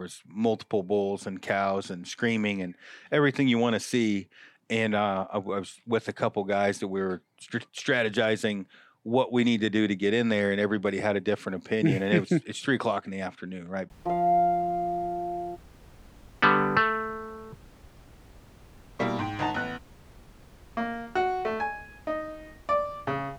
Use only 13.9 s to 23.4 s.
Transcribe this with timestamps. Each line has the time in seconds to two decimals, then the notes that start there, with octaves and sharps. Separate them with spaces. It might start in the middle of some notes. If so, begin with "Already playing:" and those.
14.05 F3 F5
16.42 D3 G3 B3
16.77 A3
18.99 B2 G3 A#3 E4
19.19 G#2 G5
19.39 G1 D#4 F#5 A5 F7
19.54 A1 B3 F#6
20.77 A#3
21.15 F#4
21.45 A3
21.60 G#5
22.07 D#4
22.69 D5
23.07 C#3